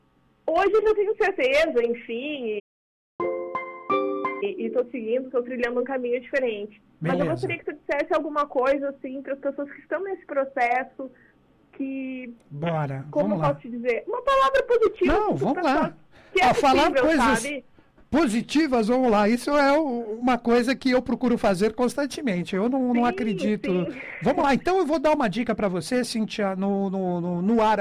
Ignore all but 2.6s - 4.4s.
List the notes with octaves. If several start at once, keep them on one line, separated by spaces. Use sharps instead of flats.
F4 A4 C5 C6
C6
D4 G4 C5 D6
C6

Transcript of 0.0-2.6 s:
Hoje eu já tenho certeza, enfim,